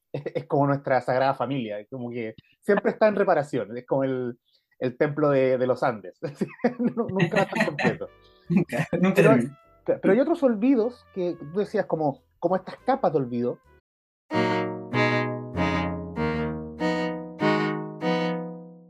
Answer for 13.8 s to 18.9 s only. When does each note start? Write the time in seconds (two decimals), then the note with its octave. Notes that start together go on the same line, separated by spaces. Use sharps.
14.31 A#2 F#3 A#3 D#4
14.92 B2 G#3 D#4
15.54 F2 C#3 G#3 D#4
16.15 D#2 D#3 A#3
16.78 F3 B3 D#4
17.39 D#3 G#3 D#4 F#4
18.01 F3 B3 D#4